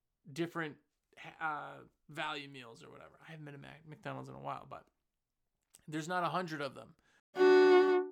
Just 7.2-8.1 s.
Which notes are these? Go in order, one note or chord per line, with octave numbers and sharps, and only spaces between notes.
D4 F#4